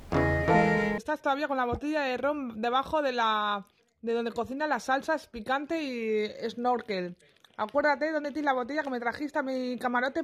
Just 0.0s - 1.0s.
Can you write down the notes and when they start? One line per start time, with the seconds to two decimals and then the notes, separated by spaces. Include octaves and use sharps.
0.12 E2 C#3 E3 G#4 D#5
0.48 E3 G#3 A4 A#4 F5 A5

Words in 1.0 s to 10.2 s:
estás todavía con la botella de ron debajo de la... de donde cocinan las salsas picante y snorkel. Acuérdate dónde tienes la botella que me trajiste a mi camarote